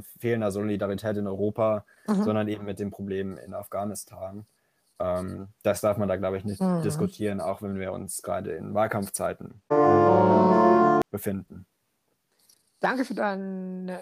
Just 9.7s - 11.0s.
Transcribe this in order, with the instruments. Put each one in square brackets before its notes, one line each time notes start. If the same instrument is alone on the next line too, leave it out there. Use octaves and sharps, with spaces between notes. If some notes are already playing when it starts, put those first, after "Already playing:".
Already playing: [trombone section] D3 [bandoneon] F4
[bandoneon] G#2
F#3
A3
F4
D3